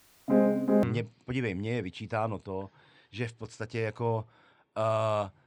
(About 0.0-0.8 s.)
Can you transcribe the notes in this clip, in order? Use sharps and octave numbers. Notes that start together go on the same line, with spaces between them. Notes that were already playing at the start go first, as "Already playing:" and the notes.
C#3 G#3 C4
G#3 C4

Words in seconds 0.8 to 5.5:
Mm. Mě, podívej, mně je vyčítáno to, že v podstatě jako uh,